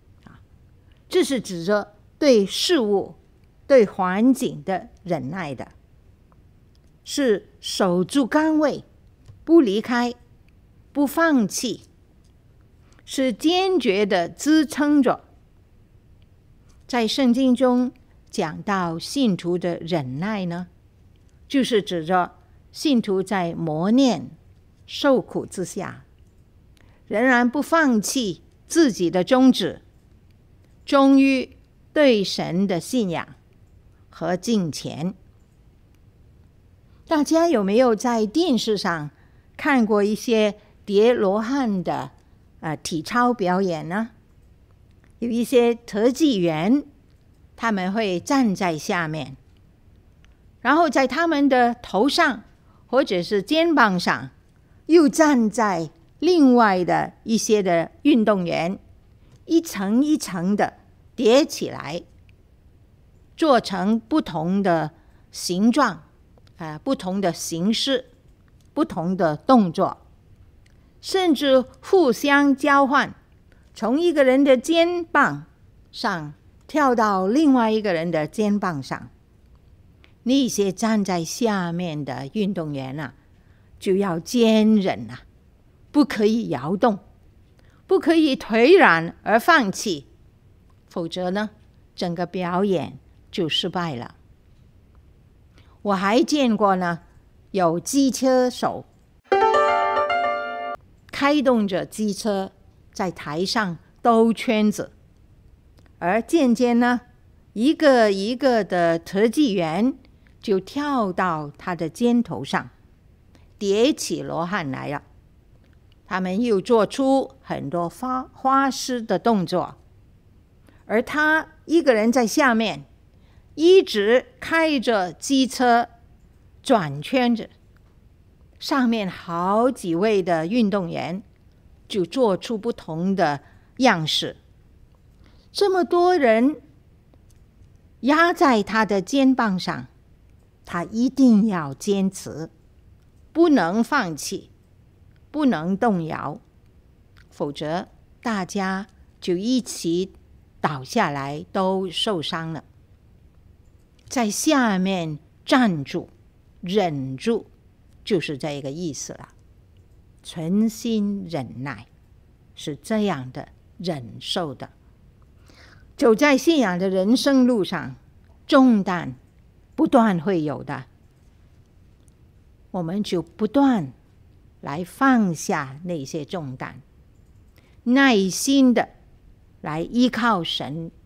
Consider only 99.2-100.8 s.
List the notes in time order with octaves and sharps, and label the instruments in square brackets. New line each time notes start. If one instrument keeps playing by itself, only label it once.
[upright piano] G4
A4
D5
F5
D5
D5
F5
D5